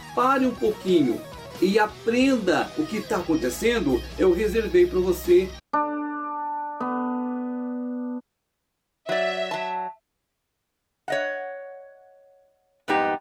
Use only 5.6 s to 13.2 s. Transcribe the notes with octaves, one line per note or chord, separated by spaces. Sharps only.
D4
B3
F#3 D5 E5
F#3 A5
C#5 D#5 F#5
F2 G#2 G3 B3 D#4 G4